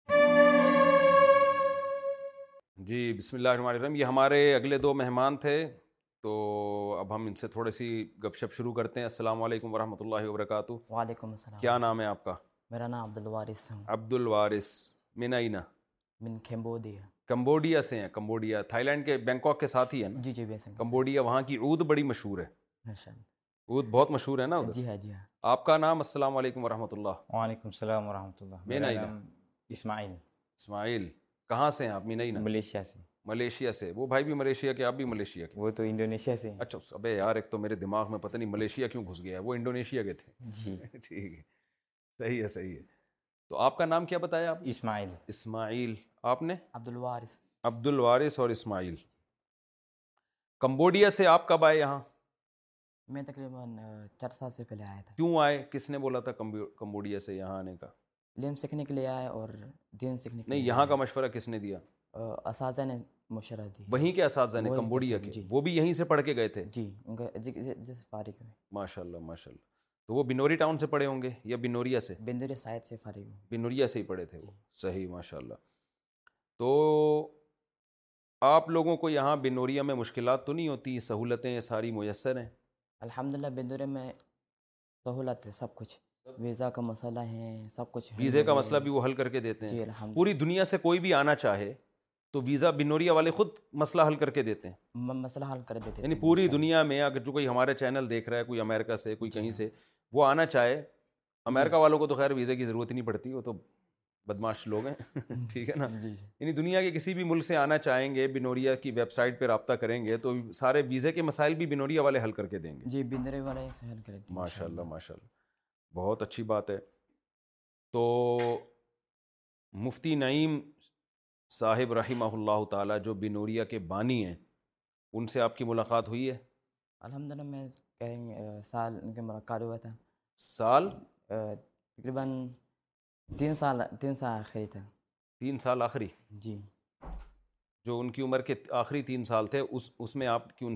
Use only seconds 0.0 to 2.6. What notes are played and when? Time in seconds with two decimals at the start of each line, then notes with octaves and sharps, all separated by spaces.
0.11 F3 B3 D4 D5
0.59 C#5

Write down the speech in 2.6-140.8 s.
جی بسم اللہ الرحمن الرحیم یہ ہمارے اگلے دو مہمان تھے تو اب ہم ان سے تھوڑی سی گپ شپ شروع کرتے ہیں السلام علیکم ورحمۃ اللہ وبرکاتہ وعلیکم السلام کیا نام ہے آپ کا میرا نام عبد الوارث عبد الوارث من کمبوڈیا کمبوڈیا سے ہیں کمبوڈیا تھائی لینڈ کے بینکاک کے ساتھ ہی جی, جی، کمبوڈیا وہاں کی عود بڑی مشہور ہے اود بہت مشہور ہے نا جی ہاں جی ہاں آپ کا نام السلام علیکم و رحمۃ اللہ وعلیکم السلام و رحمۃ اللہ مینا اسماعیل اسماعیل کہاں سے ہیں آپ مینا ملیشیا سے ملیشیا سے وہ بھائی بھی ملیشیا کے آپ بھی ملیشیا کے وہ تو انڈونیشیا سے اچھا یار ایک تو میرے دماغ میں پتہ نہیں ملیشیا کیوں گھس گیا ہے وہ انڈونیشیا کے تھے جی ٹھیک ہے صحیح ہے صحیح ہے تو آپ کا نام کیا بتایا آپ اسماعیل اسماعیل آپ نے عبد الوارث عبد الوارث اور اسماعیل کمبوڈیا سے آپ کب آئے یہاں میں تقریباً چار سال سے پہلے آیا تھا کیوں آئے کس نے بولا تھا کمبوڈیا سے یہاں آنے کا سیکھنے سیکھنے کے کے لیے آئے اور دین نہیں یہاں کا مشورہ کس نے دیا اساتذہ نے مشورہ وہیں کے اساتذہ نے کمبوڈیا کی جی۔ وہ بھی یہیں سے پڑھ کے گئے تھے جی, جی،, جی، فارغ ماشاء ماشاء اللہ اللہ تو وہ بنوری ٹاؤن سے پڑھے ہوں گے یا بنوریا سے بنوریا شاید سے فارغ بنوریا سے ہی پڑھے تھے وہ صحیح ماشاء اللہ تو آپ لوگوں کو یہاں بنوریا میں مشکلات تو نہیں ہوتی سہولتیں ساری میسر ہیں الحمد للہ میں سہولت ہے سب کچھ ویزا کا مسئلہ ہے سب کچھ ویزے کا مسئلہ بھی وہ حل کر کے دیتے ہیں جی، پوری دنیا سے کوئی بھی آنا چاہے تو ویزا بنوریا والے خود مسئلہ حل کر کے دیتے ہیں مسئلہ حل کر دیتے ہیں یعنی پوری جی، دنیا میں اگر جو کوئی ہمارے چینل دیکھ رہا ہے کوئی امریکہ سے کوئی جی۔ کہیں سے وہ آنا چاہے امریکہ والوں کو تو خیر ویزے کی ضرورت نہیں پڑتی وہ تو بدماش لوگ ہیں ٹھیک ہے نا جی،, جی یعنی دنیا کے کسی بھی ملک سے آنا چاہیں گے بنوریا کی ویب سائٹ پہ رابطہ کریں گے تو سارے ویزے کے مسائل بھی بنوریا والے حل کر کے دیں گے جی والے حل کریں گے ماشاء اللہ ماشاء اللہ بہت اچھی بات ہے تو مفتی نعیم صاحب رحمہ اللہ تعالیٰ جو بنوریا کے بانی ہیں ان سے آپ کی ملاقات ہوئی ہے الحمد للہ میں کہیں گے سال ان کے ملاقات ہوا تھا سال تقریباً تین سال تین سال آخری تھا تین سال آخری جی جو ان کی عمر کے آخری تین سال تھے اس اس میں آپ کی ان